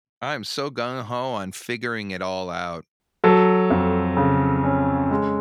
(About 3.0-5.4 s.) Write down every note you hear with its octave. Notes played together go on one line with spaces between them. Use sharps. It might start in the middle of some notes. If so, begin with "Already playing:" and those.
F#3 A4
F2
C#3
C#4
G#3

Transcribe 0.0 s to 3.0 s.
I'm so gung ho on figuring it all out